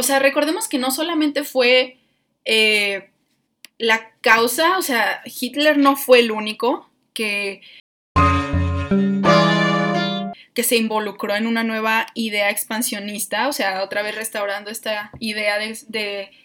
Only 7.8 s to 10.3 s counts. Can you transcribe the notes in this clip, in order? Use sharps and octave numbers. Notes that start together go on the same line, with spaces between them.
F2 C#3 C6 D#6
F2
G3
E3 G#3 F4 D5 D6
F4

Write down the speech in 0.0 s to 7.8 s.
sea, recordemos que no solamente fue eh, la causa, o sea, Hitler no fue el único que,